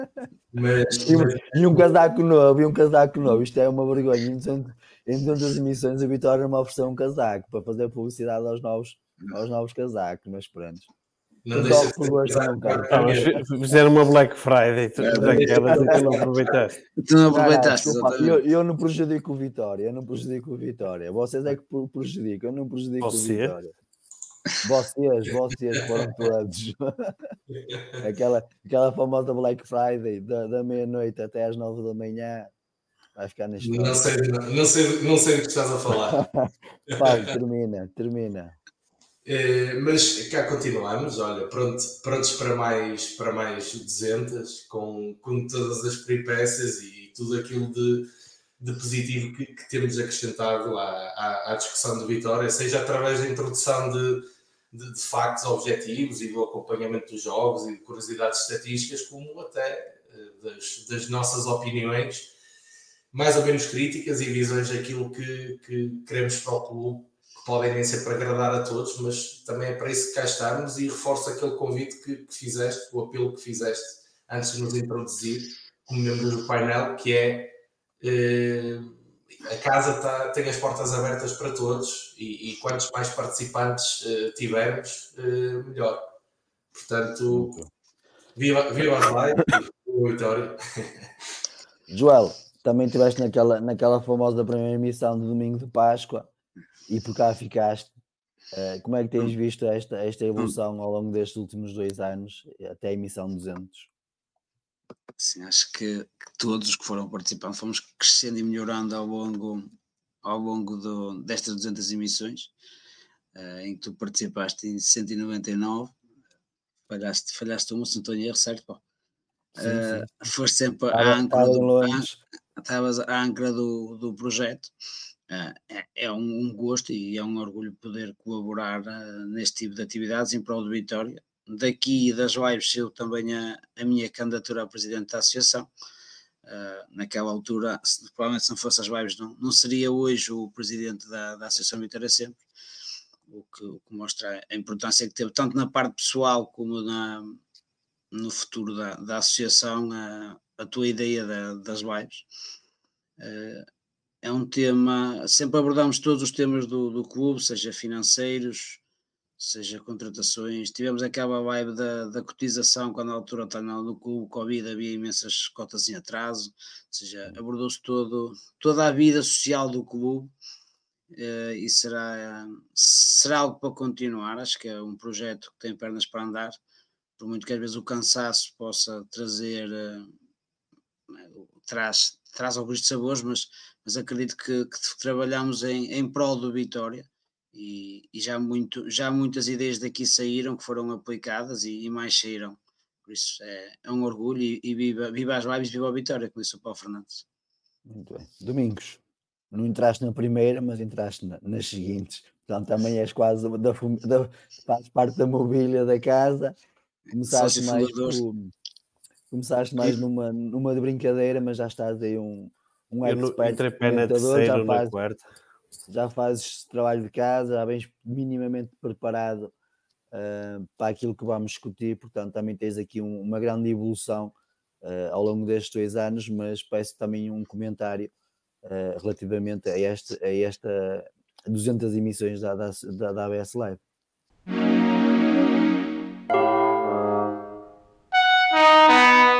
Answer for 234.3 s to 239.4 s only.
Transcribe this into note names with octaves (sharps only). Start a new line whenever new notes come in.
F#3 A#3 C#4 D#4
A2 G4 F5
G#2
F#5
D#4
B3